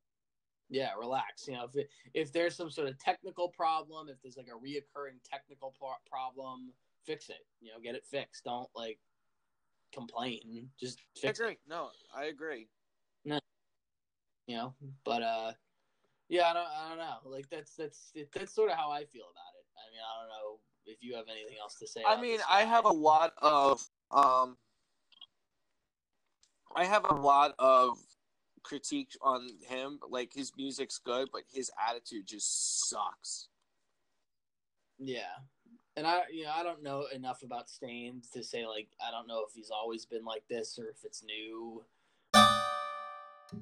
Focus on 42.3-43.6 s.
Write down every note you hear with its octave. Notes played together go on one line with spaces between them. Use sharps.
D5 F#5 G5 D6 D#6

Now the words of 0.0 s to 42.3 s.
Yeah, relax. You know, if it, if there's some sort of technical problem, if there's like a reoccurring technical pro- problem, fix it. You know, get it fixed. Don't like complain. Just I fix it. agree. No, I agree. No, you know, but uh, yeah, I don't, I don't know. Like that's that's that's sort of how I feel about it. I mean, I don't know if you have anything else to say. I mean, I have a lot of um I have a lot of critique on him. Like his music's good, but his attitude just sucks. Yeah. And I you know, I don't know enough about Staind to say like I don't know if he's always been like this or if it's new